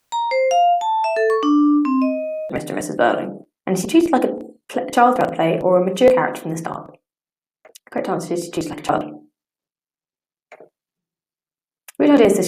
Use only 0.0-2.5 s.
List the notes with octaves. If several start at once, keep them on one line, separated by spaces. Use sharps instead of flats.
A#5
C5
F5
A5
E5
A4
C#6
D4
C4
D#5